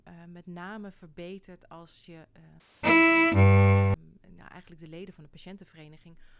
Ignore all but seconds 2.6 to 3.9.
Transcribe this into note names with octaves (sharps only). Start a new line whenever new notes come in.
E4
G2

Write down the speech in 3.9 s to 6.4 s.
nou, eigenlijk de leden van de patiëntenvereniging